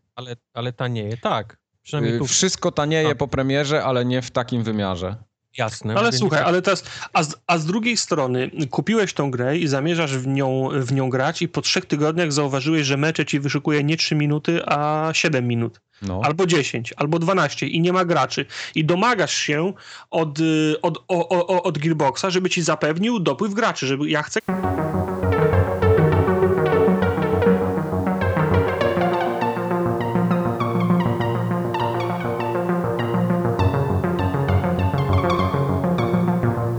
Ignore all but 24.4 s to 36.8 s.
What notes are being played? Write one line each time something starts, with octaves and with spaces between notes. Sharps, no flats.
F#3
F#2 F#4
D#3
F#2
F#3
F#2 A#4
A4
D#3 A#4
F#2 C5
F#3
F#2 A4
D#3 F#4
F#2 A4
F#3 F#4
F#2 F#4
D#3
F#4
F#2 A4
F#3
F#2 A#4
D#3 A4
F#2
F#3 A#4
F#2
D#3
F#2
F#3
F#2 C5
D#3 A4
F#2 A#4
F#3 C5
A#2 C#5
F3 F5
F3 A5
F#5
A#2
A#2 A5
F3
F3
A#2
A#2 A#5
F3
F3 D#6
A#2
A#2 C#6
F3
C6
F3
A#5
A#2
A#2 A#5
F3
F3
A#2
A5
A#2 A#5
F3
C#6
F3
F#5
A#2
A#2 A5
F3
F3
A#2
A#2 A#5
F3
F3
A#2
F#2 A5
C#3
F#2
F3
F#2 A5
C#3
F#2 F5
F3
F#2 A5
C#3 C6
F#2 C6
C#6
F3
C#6
F#2 C6
C#3
F#2
F3
A#2 C#6
F3
F3
A#2
A#2